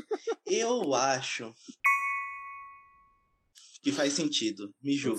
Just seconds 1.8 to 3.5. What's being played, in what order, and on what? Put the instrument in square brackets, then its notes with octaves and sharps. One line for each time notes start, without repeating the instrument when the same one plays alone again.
[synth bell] C#6 B6 C#7 D#7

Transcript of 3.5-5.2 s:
que faz sentido, me julgue.